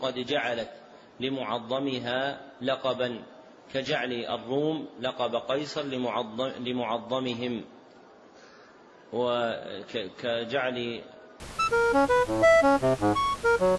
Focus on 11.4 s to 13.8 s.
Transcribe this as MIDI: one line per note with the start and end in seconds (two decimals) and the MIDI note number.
11.59 11.67 88
11.72 11.92 70
11.93 12.04 61
12.09 12.23 71
12.27 12.42 45
12.42 12.60 76
12.63 12.76 61
12.82 12.94 48
13.01 13.13 44
13.15 13.33 85
13.44 13.55 70
13.60 13.75 54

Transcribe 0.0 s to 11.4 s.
قد جعلت لمعظمها لقبا كجعل الروم لقب قيصر لمعظم لمعظمهم وكجعل